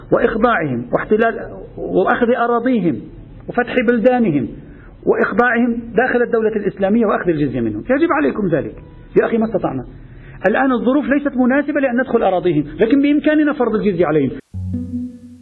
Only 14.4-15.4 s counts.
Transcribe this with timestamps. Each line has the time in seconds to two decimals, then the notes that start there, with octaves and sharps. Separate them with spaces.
14.54 F#2
14.74 B3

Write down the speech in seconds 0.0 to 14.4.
وإخضاعهم واحتلال وأخذ أراضيهم وفتح بلدانهم وإخضاعهم داخل الدولة الإسلامية وأخذ الجزية منهم. يجب عليكم ذلك. يا أخي ما استطعنا. الآن الظروف ليست مناسبة لأن ندخل أراضيهم لكن بإمكاننا فرض الجزية عليهم.